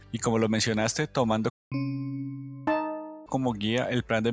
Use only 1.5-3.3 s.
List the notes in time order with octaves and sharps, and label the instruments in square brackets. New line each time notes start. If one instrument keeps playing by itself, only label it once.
[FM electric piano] C3 C#4
[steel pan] D#4 A5